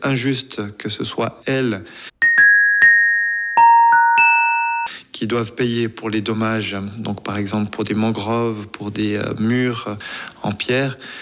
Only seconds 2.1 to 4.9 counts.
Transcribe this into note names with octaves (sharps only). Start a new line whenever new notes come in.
A#6
G#6
A#6
A#5
F#6
E7